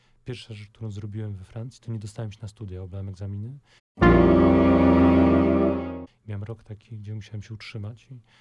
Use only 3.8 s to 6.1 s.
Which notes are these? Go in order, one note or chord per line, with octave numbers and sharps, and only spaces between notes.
A#1 F2 D#3 G3 C#4 E4 F4 D5